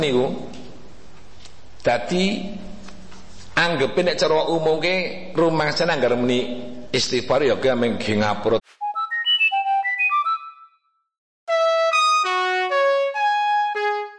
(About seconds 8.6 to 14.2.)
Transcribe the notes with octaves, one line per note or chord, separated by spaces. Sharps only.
G#5
E6
A#6
F#7
E7
G5
G5
B6
D#7
D6
E6
E5
D#6
F#4
C#5
G#5
G#4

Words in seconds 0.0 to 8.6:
niku? Dadi Anggap nek cara rumah sana anggar meni istighfar ya ke meng ngapura